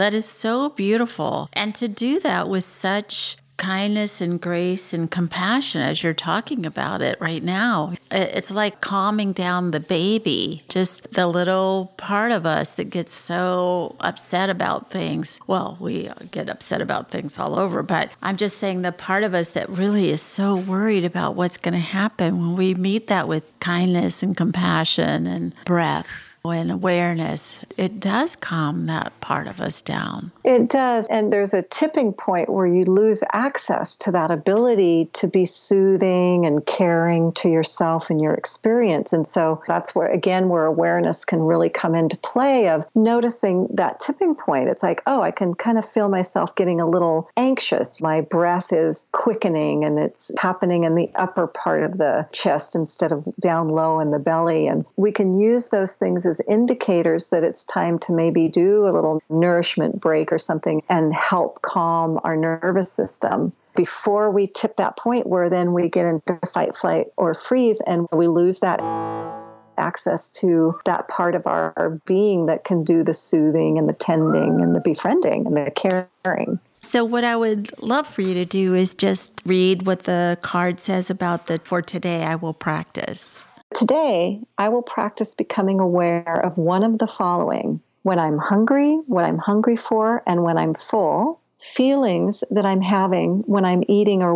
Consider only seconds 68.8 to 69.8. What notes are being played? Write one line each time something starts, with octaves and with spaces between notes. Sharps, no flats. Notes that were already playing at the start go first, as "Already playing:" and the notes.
Already playing: A2 E3